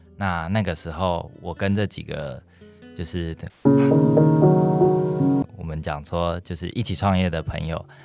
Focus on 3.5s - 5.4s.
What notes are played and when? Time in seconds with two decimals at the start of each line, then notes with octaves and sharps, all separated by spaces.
3.65 A#2 C#3
3.91 D#3
4.04 A#2
4.17 D#3
4.42 D#3 F#3 F#4
4.81 F#4
5.20 C#3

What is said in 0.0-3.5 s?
那那个时候我跟这几个就是